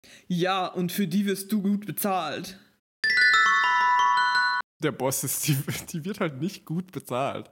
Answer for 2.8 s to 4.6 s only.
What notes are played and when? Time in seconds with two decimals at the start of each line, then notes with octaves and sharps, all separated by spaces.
3.04 A6
3.10 B6
3.17 F#6
3.21 A6
3.34 E6
3.46 C#6
3.64 B5
3.81 B5
3.99 C#6
4.17 F#6
4.35 F#6